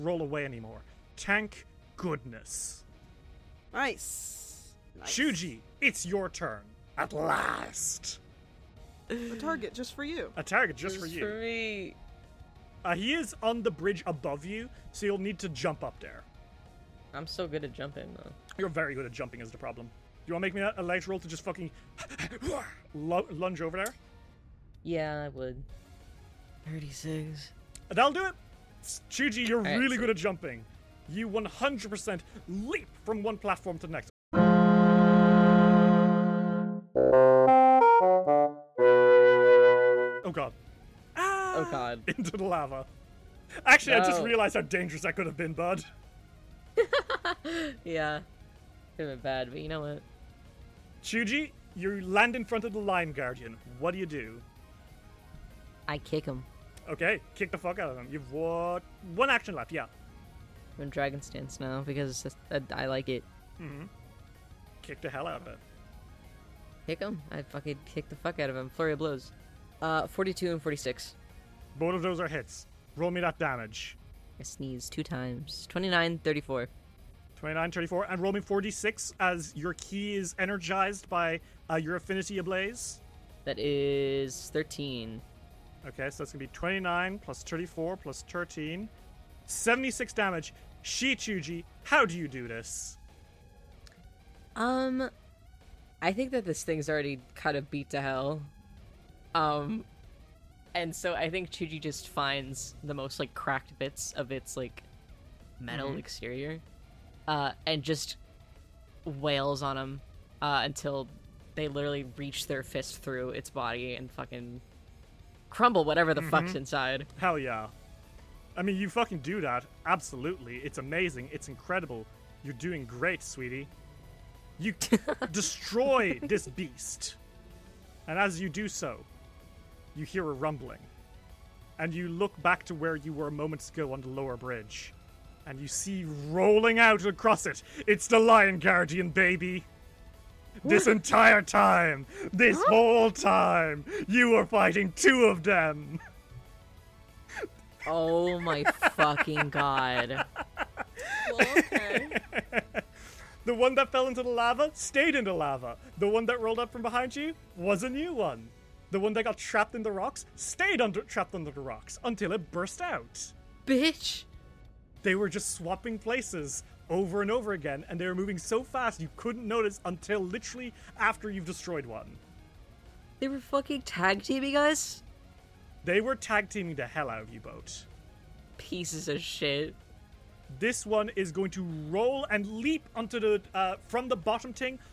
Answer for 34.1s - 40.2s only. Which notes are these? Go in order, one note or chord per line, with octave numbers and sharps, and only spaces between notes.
F3 G#3
C2
C3
C4
A#4
F#3
D3
B2 B4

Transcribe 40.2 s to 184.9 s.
Oh god. Oh god. Into the lava. Actually, I just realized how dangerous that could have been, bud. Yeah. Could have been bad, but you know what? Chuji, you land in front of the Lion Guardian. What do you do? I kick him. Okay, kick the fuck out of him. You've what? One action left, yeah. I'm in Dragon Stance now because that's- I, I like it. Mm-hmm. Kick the hell out of it. Kick him. I fucking kick the fuck out of him. Flurry of blows. Uh, 42 and 46. Both of those are hits. Roll me that damage. I sneeze two times. 29, 34. 29, 34, and roll me 46 as your ki is energized by uh, your affinity ablaze. That is 13. Okay, so that's gonna be 29 plus 34 plus 13. 76 damage. Shichuji, how do you do this? Um, I think that this thing's already kind of beat to hell. Um, and so I think Chuji just finds the most like cracked bits of its like metal Mhm. exterior, uh, and just wails on them uh, until they literally reach their fist through its body and fucking crumble whatever the fuck's Mhm. inside. Hell yeah. I mean, you fucking do that. Absolutely. It's amazing. It's incredible. You're doing great, sweetie. You destroy this beast. And as you do so, you hear a rumbling. And you look back to where you were moments ago on the lower bridge. And you see rolling out across it, it's the Lion Guardian, baby. This entire time, this whole time, you were fighting two of them. Oh my fucking god. The one that fell into the lava stayed in the lava. The one that rolled up from behind you was a new one. The one that got trapped in the rocks stayed under trapped under the rocks until it burst out. Bitch. They were just swapping places over and over again, and they were moving so fast you couldn't notice until literally after you've destroyed one. They were fucking tag teaming us? They were tag teaming the hell out of you both. Pieces of shit. This one is going to roll and leap onto the uh, from the bottom thing